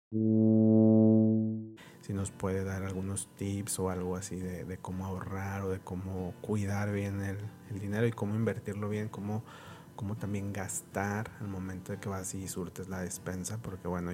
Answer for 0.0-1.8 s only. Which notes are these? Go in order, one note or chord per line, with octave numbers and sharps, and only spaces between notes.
A2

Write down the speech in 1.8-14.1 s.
si nos puede dar algunos tips o algo así de, cómo ahorrar o de cómo cuidar bien el, dinero y cómo invertirlo bien, cómo, cómo también gastar al momento de que vas y surtes la despensa, porque bueno,